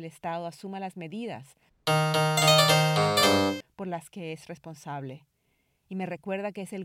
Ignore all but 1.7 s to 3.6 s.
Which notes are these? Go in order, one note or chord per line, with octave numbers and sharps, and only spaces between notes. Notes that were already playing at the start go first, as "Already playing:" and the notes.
D#3
D#3
D#3 F5
D#5
D5
D#3 C5
G#2
D5
G2 C5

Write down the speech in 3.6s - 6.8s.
por las que es responsable. Y me recuerda que es el